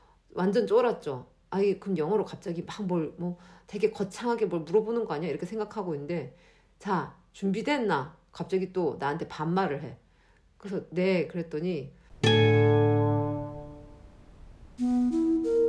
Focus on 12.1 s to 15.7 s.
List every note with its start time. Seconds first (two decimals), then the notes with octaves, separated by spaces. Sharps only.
12.24 A2 D3 A4 G#5
14.79 B3
15.12 E4
15.44 A#4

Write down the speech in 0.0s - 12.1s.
완전 쫄았죠. 아이, 그럼 영어로 갑자기 막 뭘, 뭐 되게 거창하게 뭘 물어보는 거 아니야? 이렇게 생각하고 있는데, 자, 준비됐나? 갑자기 또 나한테 반말을 해. 그래서, 네, 그랬더니,